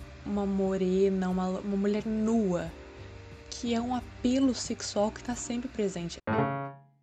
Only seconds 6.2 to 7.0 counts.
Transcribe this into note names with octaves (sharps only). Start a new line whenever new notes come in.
A2
A3
C#3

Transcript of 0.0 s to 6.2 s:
uma morena, uma, uma mulher nua, que é um apelo sexual que está sempre presente.